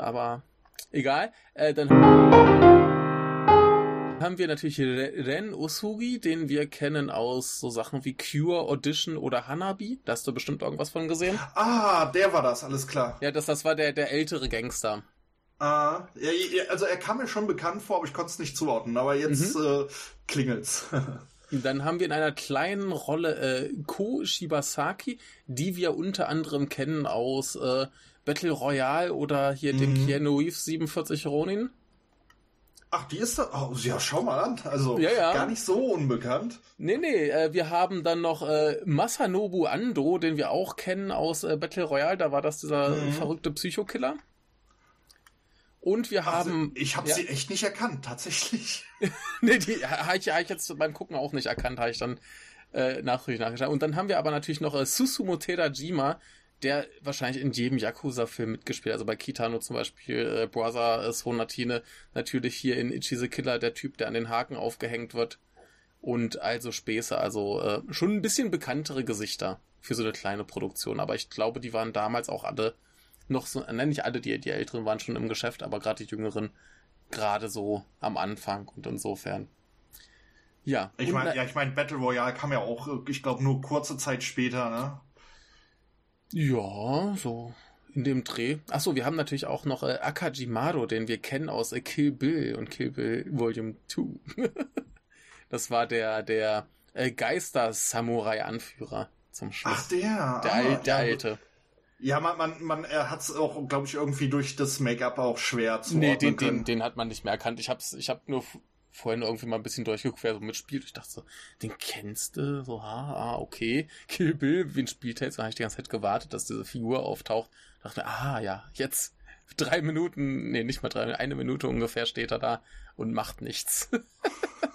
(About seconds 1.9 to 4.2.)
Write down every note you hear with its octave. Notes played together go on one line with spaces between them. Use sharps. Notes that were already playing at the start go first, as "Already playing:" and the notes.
Already playing: C3 D#3 G3
G#4
A#4
G4
F4
G#4